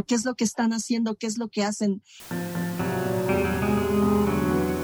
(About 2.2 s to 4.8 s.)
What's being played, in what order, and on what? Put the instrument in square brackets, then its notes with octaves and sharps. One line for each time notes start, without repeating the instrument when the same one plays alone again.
[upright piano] F3
F3
[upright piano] C2 [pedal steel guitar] F#3
[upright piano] A#2
[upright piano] E1 [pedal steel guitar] G3
[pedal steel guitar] F#3
[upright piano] C3
[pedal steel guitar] G#3
[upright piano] C3 [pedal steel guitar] G#3
[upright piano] E1
[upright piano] D2 [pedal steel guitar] F#3
[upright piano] E3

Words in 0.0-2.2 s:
¿Qué es lo que están haciendo? ¿Qué es lo que hacen